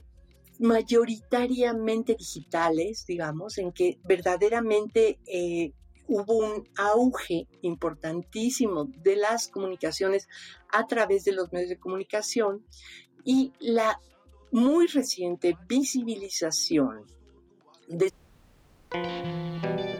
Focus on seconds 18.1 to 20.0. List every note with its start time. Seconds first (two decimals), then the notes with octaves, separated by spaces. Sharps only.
18.92 F3 B4
19.04 C#4 G5
19.24 E3
19.63 B2 G3
19.79 D5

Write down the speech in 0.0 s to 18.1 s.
mayoritariamente digitales, digamos, en que verdaderamente eh, hubo un auge importantísimo de las comunicaciones a través de los medios de comunicación y la muy reciente visibilización de